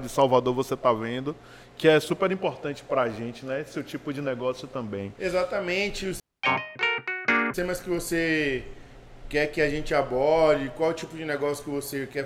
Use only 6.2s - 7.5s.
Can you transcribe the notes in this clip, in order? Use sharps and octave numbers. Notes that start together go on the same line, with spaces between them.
F#2 C3 C#5 D#5 G5
D#5
F#4 A4 A#4
F#4
A#3 D4 F#4 G#4